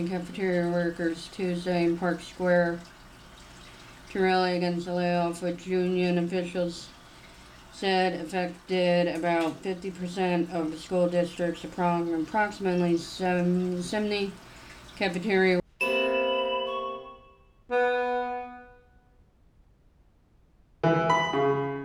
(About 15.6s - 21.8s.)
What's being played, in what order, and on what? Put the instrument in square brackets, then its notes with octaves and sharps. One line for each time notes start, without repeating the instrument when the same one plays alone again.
[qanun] C3 A#3 B3 [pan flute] B5 [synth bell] E7
[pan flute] C#6
[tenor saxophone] B3
[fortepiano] E3
B5
C#3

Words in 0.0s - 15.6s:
and cafeteria workers Tuesday in Park Square to rally against the layoff, which union officials said affected about 50% of the school district's appro- approximately 70 cafeteria